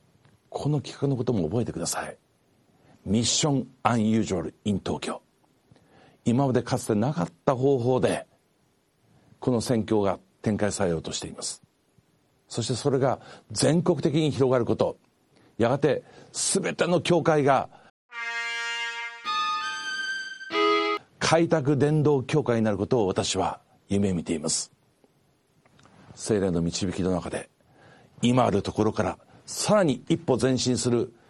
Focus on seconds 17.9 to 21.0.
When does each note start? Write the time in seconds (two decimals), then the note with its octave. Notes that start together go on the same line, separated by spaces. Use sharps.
18.12 A#3
19.25 A5 D#6
19.63 G6
20.50 E4 G#4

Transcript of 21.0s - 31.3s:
開拓伝道教会になることを私は夢見ています。精霊の導きの中で、今あるところからさらに一歩前進する